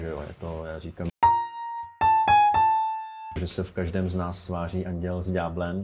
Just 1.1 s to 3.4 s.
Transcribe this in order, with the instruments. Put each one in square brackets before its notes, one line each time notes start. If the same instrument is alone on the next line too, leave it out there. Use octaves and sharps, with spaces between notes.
[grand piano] A#5
A5
G#5
A5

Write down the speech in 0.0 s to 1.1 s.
že jo, je to, já říkám,